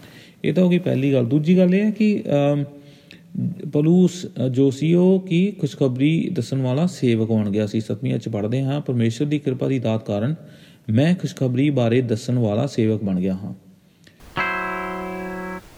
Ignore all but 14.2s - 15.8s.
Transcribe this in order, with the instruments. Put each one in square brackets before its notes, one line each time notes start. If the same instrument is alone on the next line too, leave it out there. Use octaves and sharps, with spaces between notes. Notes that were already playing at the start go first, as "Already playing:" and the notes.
[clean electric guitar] F#3 E4 C5